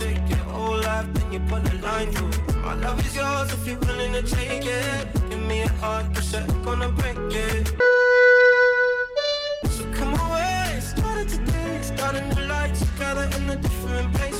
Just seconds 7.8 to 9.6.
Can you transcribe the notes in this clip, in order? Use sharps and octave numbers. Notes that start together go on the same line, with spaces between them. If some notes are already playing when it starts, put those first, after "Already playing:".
Already playing: B4
D5